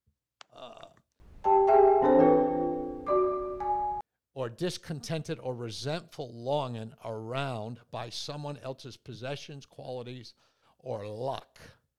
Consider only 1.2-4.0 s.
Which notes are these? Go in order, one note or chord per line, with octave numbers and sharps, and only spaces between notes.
G4 G5 A5
G4 G#4 E5 G5 G#5
E3 C4 D4 A4 C5 C#5
F4 B4 G5
F#4 D5 D6
G#5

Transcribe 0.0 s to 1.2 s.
uh,